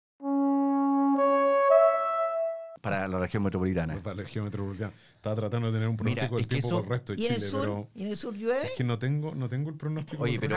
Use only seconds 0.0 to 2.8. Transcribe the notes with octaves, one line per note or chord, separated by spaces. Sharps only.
C#4
C#5
E5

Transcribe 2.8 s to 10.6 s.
Para la región metropolitana. Para la región metropolitana. Estaba tratando de tener un Mira, pronóstico es del tiempo eso- para el resto de ¿Y en el Chile, sur? pero ¿Y en el sur llueve? es que no tengo, no tengo el pronóstico. Oye, pero-.